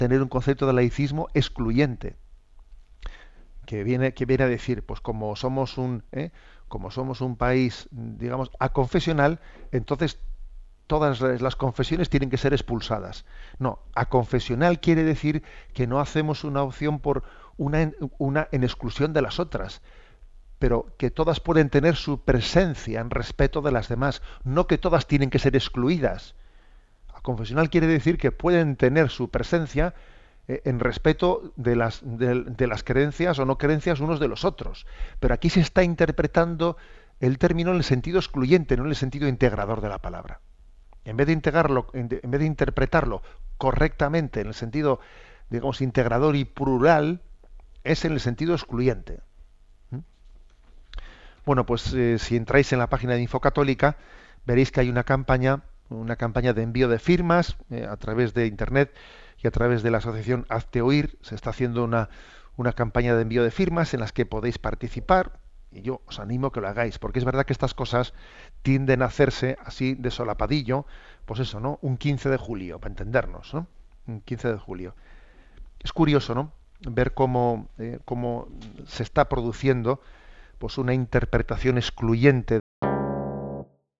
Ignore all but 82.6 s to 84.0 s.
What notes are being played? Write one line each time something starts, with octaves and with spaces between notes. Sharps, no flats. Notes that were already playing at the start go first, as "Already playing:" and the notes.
C#2 G3